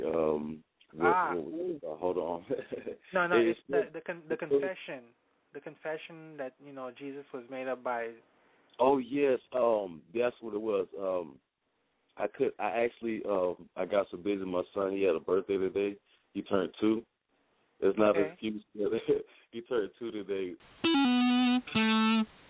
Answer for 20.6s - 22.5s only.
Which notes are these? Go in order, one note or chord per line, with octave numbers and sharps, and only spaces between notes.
E4
C#4
B3
A3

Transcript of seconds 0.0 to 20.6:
Um, what, ah. What uh, hold on. no, no, it's, the the, con- the confession, the confession that you know Jesus was made up by. Oh yes, um, that's what it was. Um, I could, I actually, um, I got so busy. My son, he had a birthday today. He turned two. It's not okay. an excuse. he turned two today.